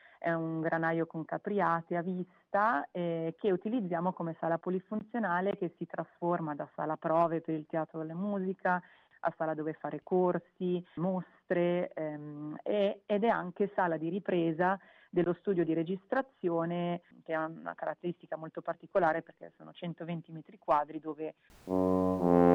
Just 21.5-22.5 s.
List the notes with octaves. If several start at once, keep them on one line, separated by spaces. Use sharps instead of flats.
F#2
F2